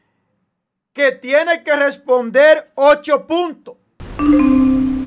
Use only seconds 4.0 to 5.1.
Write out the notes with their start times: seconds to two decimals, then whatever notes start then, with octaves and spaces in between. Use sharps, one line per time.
4.19 D4
4.26 D#4
4.33 C5
4.39 C4